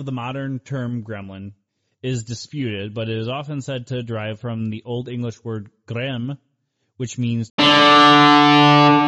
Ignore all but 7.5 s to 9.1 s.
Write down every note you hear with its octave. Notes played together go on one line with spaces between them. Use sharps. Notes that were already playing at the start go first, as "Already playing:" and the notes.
D3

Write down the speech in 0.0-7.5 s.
the modern term gremlin is disputed, but it is often said to derive from the Old English word grem, which means